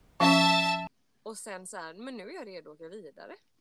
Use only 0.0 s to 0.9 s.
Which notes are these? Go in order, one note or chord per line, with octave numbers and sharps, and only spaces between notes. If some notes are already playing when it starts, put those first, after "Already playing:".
F3 C#4 E5 F5 A5 A6